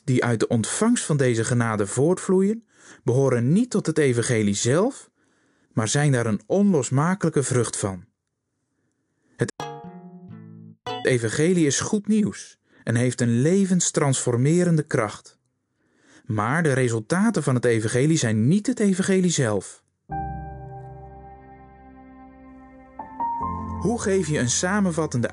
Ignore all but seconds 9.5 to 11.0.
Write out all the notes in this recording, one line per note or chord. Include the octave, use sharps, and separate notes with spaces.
D3 A#3 G#4
F3 F#3
A2 E3 A3
A#2 C4 A4 B4 F#5 F#7